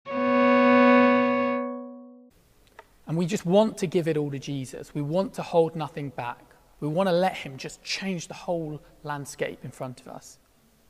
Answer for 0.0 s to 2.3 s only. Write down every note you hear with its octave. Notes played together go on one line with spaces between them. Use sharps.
B3 C#5